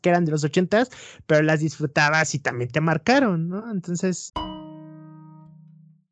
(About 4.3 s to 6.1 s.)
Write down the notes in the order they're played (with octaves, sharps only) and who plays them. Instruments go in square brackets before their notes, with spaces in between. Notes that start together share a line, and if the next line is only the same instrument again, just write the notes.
[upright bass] D#3 F#3 [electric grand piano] D#4 [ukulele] B5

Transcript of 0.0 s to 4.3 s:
que eran de los ochentas, pero las disfrutabas y también te marcaron, ¿no? Entonces